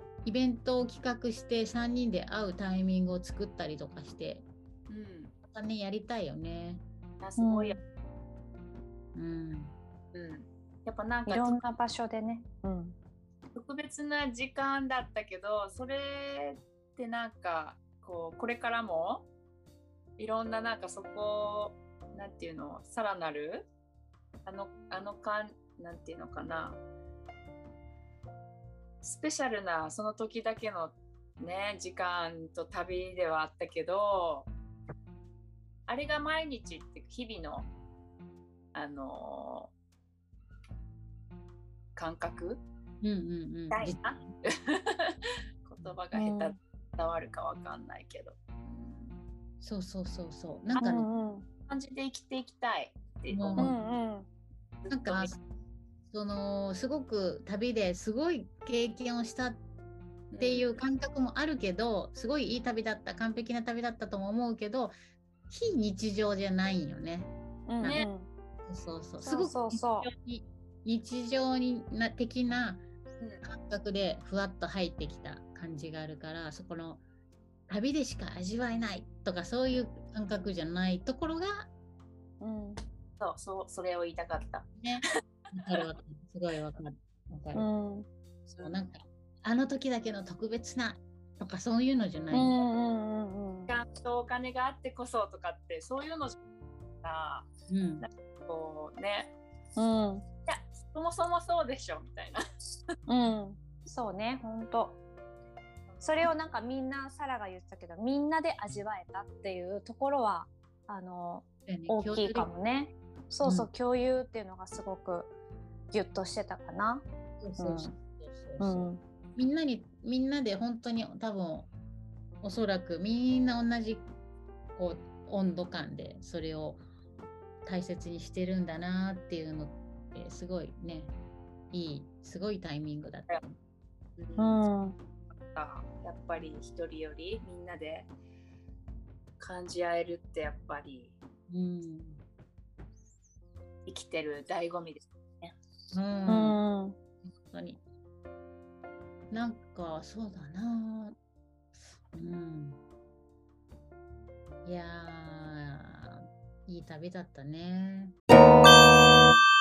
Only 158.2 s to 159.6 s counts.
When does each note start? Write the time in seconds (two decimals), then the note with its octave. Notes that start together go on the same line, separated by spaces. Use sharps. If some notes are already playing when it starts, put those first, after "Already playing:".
158.29 D#2 B3 A#5
158.64 D6 G6 G7